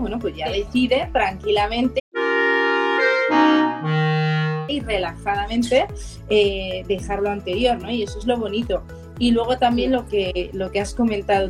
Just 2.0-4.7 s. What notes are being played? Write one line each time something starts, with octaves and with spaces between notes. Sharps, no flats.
C#4 F4 G4 A#4
A#4 C5
B2 A#3 B3 C#4 D#4
D#3